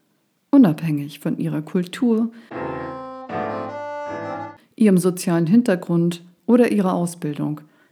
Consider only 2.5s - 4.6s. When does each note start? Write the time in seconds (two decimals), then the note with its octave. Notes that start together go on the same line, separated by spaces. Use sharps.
2.51 E1 E2 C#3 E3 C4
3.28 A#1 G#2 F3 A3 B3 D4
3.48 C4
3.68 D4
4.06 A1 G#2 E3
4.24 C4
4.30 C#4
4.38 D4